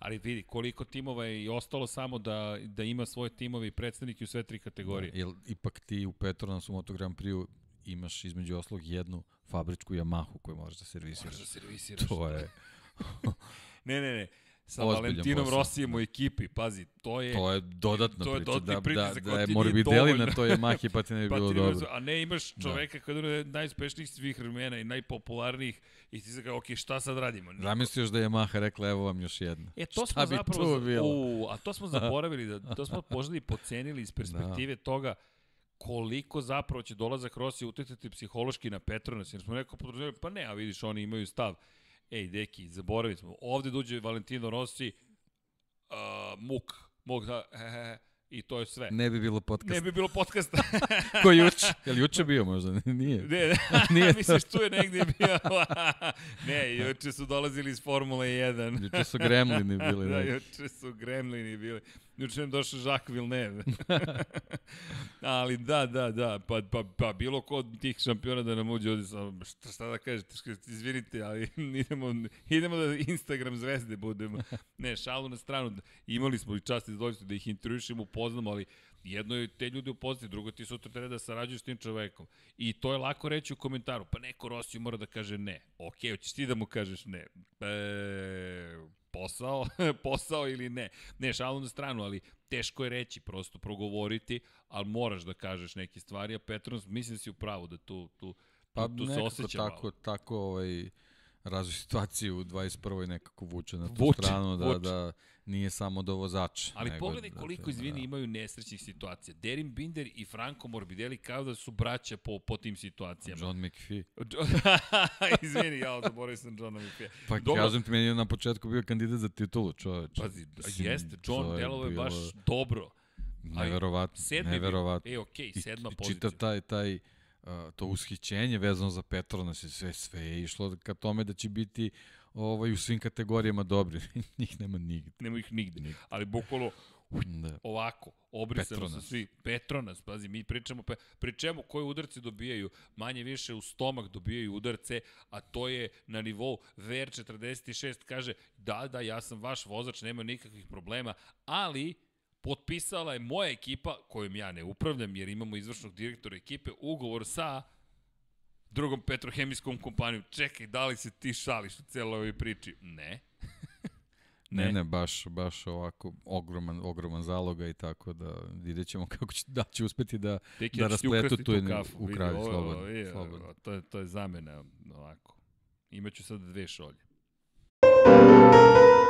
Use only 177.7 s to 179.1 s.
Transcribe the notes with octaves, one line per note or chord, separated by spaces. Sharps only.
C5
B2 G3 A#3 C#4 B4
A4
A#4
B4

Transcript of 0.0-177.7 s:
Ali vidi, koliko timova je i ostalo samo da, da ima svoje timove i predstavnike u sve tri kategorije. Jer ipak ti u Petronasu Moto Grand Prix imaš između oslog jednu fabričku Yamahu koju možeš da servisiraš. Možeš da servisiraš. To je, Ne, ne, ne. Sa Ozbiljan Valentinom posao. Rosijem u ekipi, pazi, to je... to je dodatna to je priča. dodatni da, pritisak da, koji da je Morbidelli na toj Yamahi pa ti ne bi Pa bilo ne dobro. a ne imaš čoveka da. koji je najuspešnijih svih vremena i najpopularnijih i ti se kao, ok, šta sad radimo? Zamisli još da je Yamaha rekla evo vam još jedna. E, to Šta smo bi zapravo, tu bilo? U, a to smo zaboravili, da, to smo možda i pocenili iz perspektive da. toga koliko zapravo će dolazak Rosije uticati psihološki na Petronas, jer smo neko podrazumeli, pa ne, a vidiš, oni imaju stav. Ej, deki, zaboravili smo, ovde dođe Valentino Rossi, uh, muk, muk, da, he, he, he, i to je sve. Ne, bi bilo podcast. ne bi bilo podcasta. Ko juče? Je li juče bio možda? Nije. Ne, ne, Nije misliš tu je negdje bio. ne, juče su dolazili iz Formule 1. Juče su gremlini bili. da, Da, juče su gremlini bili. Juče nam došao Jacques Villeneuve. Ali da, da, da, pa, pa, pa bilo ko od tih šampiona da nam uđe ovde, samo, šta, šta da kažete, izvinite, ali idemo, idemo da Instagram zvezde budemo. Ne, šalu na stranu, imali smo i čast i zadovoljstvo da ih intervjušimo, upoznamo, ali jedno je te ljude upoznati, drugo ti sutra treba da sarađuješ s tim čovekom. I to je lako reći u komentaru, pa neko Rosiju mora da kaže ne. Ok, hoćeš ti da mu kažeš ne. E, posao, posao ili ne. Ne, šalu na stranu, ali teško je reći, prosto progovoriti, ali moraš da kažeš neke stvari, a Petrons, mislim da si u pravu da tu, tu, Pa tu, tu se osjeća tako, malo. tako ovaj, razvoj situaciju u 21. nekako vuče na tu Vuče, stranu da, vuče. da nije samo do vozača. Ali nego pogledaj da koliko, te- izvini, da. imaju nesrećnih situacija. Derin Binder i Franco Morbidelli kao da su braća po, po tim situacijama. John McPhee. izvini, ja zaboravio sam Johna McPhee. Pa Dobro. kažem ti, meni je na početku bio kandidat za titulu, čoveč. Pazi, jeste, John Delove je baš dobro. Neverovatno, neverovatno. E, okej, sedma I, i pozicija. čitav taj, taj to ushićenje vezano za Petronas i sve, sve je išlo ka tome da će biti ovaj, u svim kategorijama dobri. Njih nema nigde. Nema ih nigde. Ali bukvalo Da. ovako, obrisano su Petronas. svi. Petronas, pazi, mi pričamo, pe, pri čemu koje udarce dobijaju, manje više u stomak dobijaju udarce, a to je na nivou VR46 kaže, da, da, ja sam vaš vozač, nema nikakvih problema, ali potpisala je moja ekipa, kojom ja ne upravljam, jer imamo izvršnog direktora ekipe, ugovor sa drugom petrohemijskom kompanijom. Čekaj, da li se ti šališ u celoj ovoj priči? Ne. Ne, ne, baš, baš ovako ogroman, ogroman zaloga i tako da vidjet ćemo kako će, da će uspeti da, Deki, da raspletu tu kafu. u kraju, slobodno. je, slobodno. To je, to je zamena, ovako. Imaću sad dve šolje.